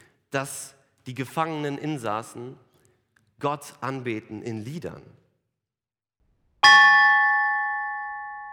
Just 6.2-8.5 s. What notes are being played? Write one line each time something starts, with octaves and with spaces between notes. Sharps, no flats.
G#5 C#6 A6 B6